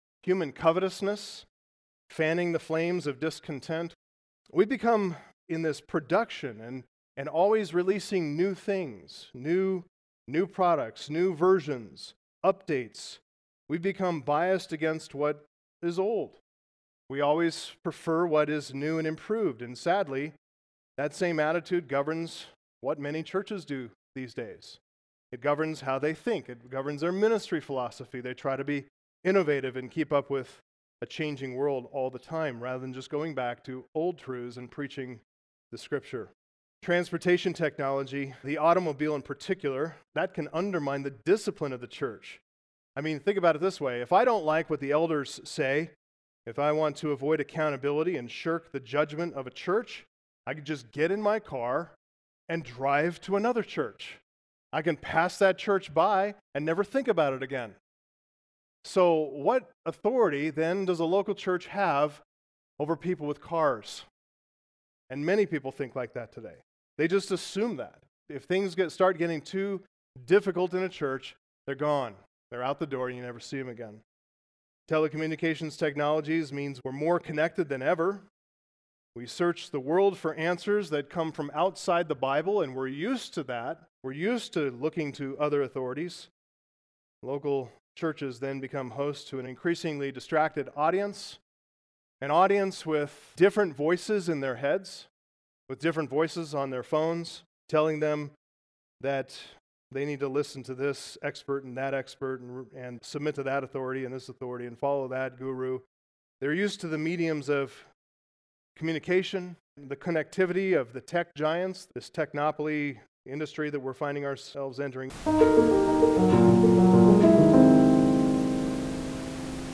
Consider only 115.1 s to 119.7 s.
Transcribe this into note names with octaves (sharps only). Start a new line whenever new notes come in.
D#4
A#4
A#3
G4
D#4
A#4
F#3
A#2
A#2
A#3
F#3
A#2
G#3
E4
D#3
C4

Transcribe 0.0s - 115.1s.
human covetousness, fanning the flames of discontent. We become in this production and, and always releasing new things, new new products, new versions, updates. We've become biased against what is old. We always prefer what is new and improved. And sadly, that same attitude governs what many churches do these days. It governs how they think, it governs their ministry philosophy. They try to be innovative and keep up with a changing world all the time rather than just going back to old truths and preaching the scripture transportation technology, the automobile in particular, that can undermine the discipline of the church. I mean, think about it this way if I don't like what the elders say, if I want to avoid accountability and shirk the judgment of a church, I could just get in my car and drive to another church. I can pass that church by and never think about it again. So, what authority then does a local church have over people with cars? And many people think like that today. They just assume that. If things get, start getting too difficult in a church, they're gone. They're out the door and you never see them again. Telecommunications technologies means we're more connected than ever. We search the world for answers that come from outside the Bible, and we're used to that. We're used to looking to other authorities. Local churches then become hosts to an increasingly distracted audience, an audience with different voices in their heads, with different voices on their phones telling them that they need to listen to this expert and that expert and, and submit to that authority and this authority and follow that guru. They're used to the mediums of communication, the connectivity of the tech giants, this technopoly industry that we're finding ourselves entering